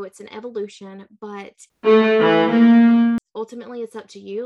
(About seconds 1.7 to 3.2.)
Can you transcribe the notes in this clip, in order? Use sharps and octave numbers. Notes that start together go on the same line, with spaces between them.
A3
E3
A#3